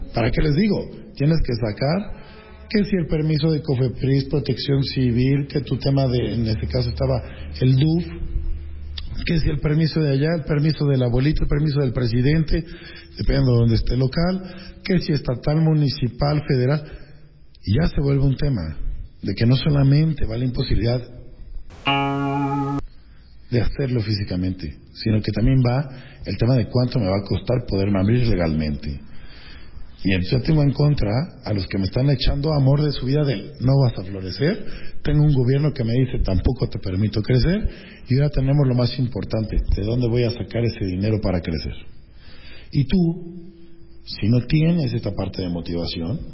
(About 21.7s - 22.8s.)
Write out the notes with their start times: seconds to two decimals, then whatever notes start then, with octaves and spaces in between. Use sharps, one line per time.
21.87 C#3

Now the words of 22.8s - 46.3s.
de hacerlo físicamente, sino que también va el tema de cuánto me va a costar poderme abrir legalmente. Y yo tengo en contra a los que me están echando amor de su vida del no vas a florecer. Tengo un gobierno que me dice tampoco te permito crecer. Y ahora tenemos lo más importante, de dónde voy a sacar ese dinero para crecer. Y tú, si no tienes esta parte de motivación,